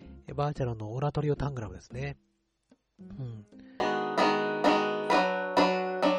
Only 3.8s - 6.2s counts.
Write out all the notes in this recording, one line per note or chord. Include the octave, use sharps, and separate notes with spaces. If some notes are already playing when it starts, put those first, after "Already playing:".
Already playing: D#3 G#3 B3 D4 F#4
D#3 G#3 B3 D4 F#4
D#3 G#3 B3 D4 F#4
F#3 D4 F#4 B4
F#3 D4 F#4 B4
F#3 D4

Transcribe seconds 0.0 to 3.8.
バーチャルのオラトリオタングラムですね。うん。